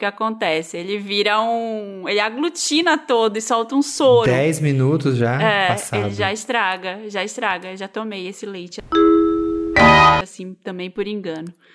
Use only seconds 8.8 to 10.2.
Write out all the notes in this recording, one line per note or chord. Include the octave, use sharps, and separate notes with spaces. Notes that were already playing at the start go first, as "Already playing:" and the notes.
E4 G#4
D#2 D5 D#5 G5 A5 B5 B6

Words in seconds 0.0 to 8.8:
que acontece. Ele vira um, ele aglutina todo e solta um soro. 10 minutos já É, passado. ele já estraga, já estraga. Já tomei esse leite